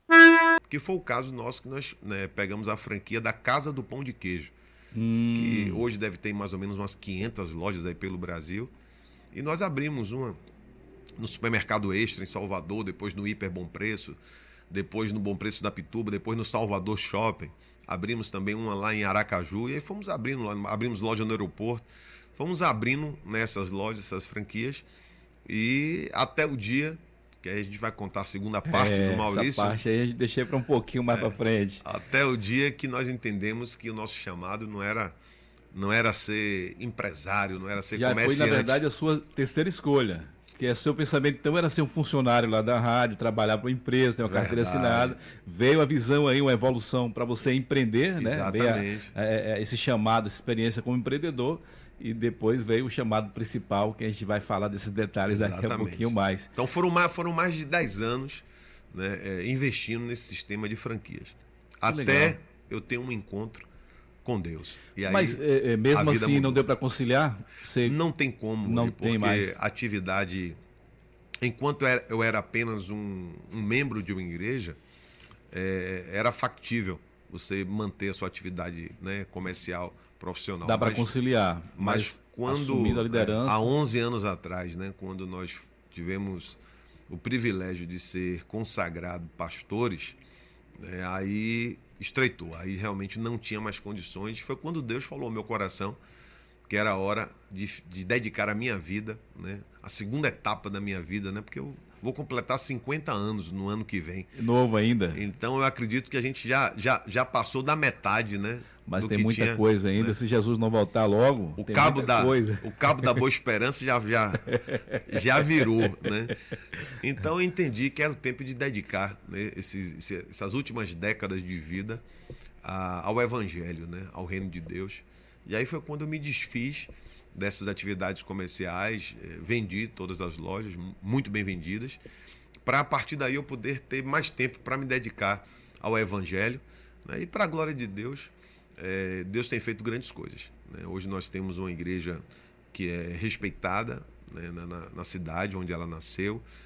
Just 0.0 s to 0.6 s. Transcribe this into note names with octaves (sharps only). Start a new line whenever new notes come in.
E4